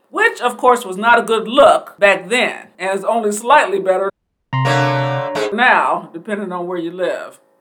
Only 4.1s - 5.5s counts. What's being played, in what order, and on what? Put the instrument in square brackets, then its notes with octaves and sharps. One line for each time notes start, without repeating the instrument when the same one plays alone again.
[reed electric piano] C3 [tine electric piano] A#5 C6
[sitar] D3 A3 A#3 [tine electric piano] C#5 A#5
[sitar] G#2 G#3 A3